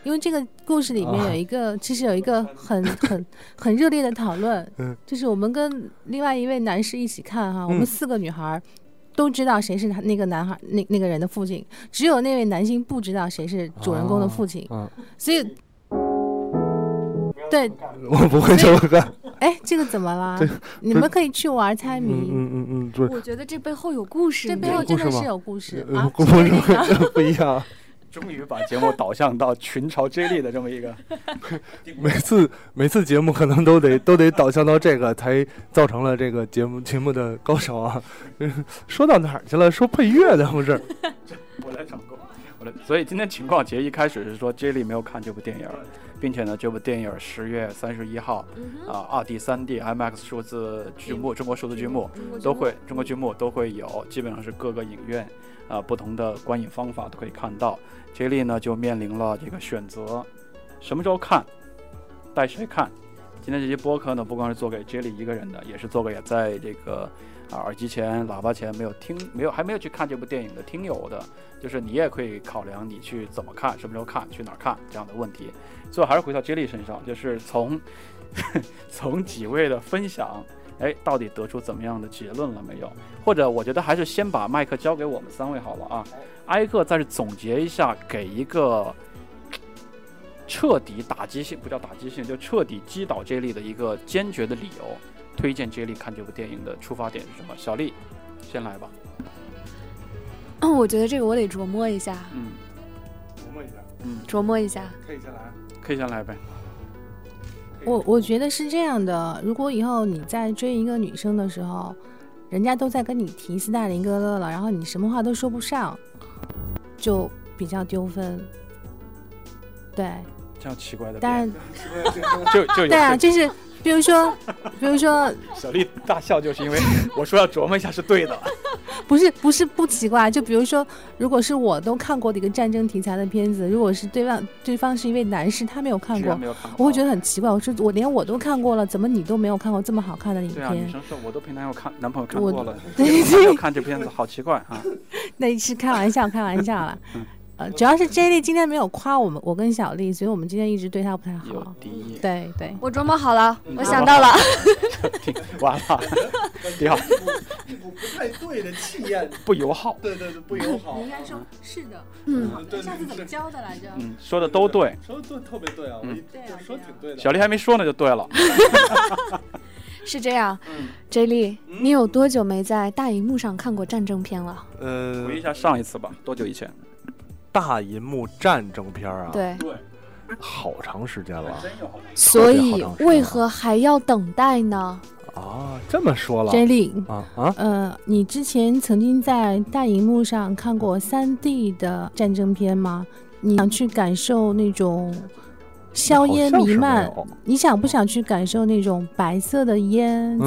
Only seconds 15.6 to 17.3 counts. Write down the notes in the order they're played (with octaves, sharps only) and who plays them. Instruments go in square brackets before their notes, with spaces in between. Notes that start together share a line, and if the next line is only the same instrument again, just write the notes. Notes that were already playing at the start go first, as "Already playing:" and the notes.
[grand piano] G#3 C#4 F#4
E3 G#3 B3 E4 A4
E3 G#3